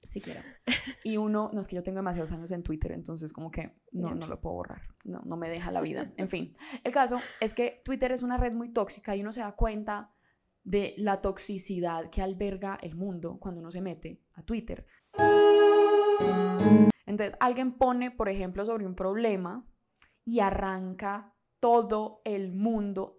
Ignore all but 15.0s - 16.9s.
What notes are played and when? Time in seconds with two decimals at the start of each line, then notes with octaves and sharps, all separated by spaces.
15.18 E4 G#4 G#5
16.20 F#3 F#4
16.59 A2 D#3 G#3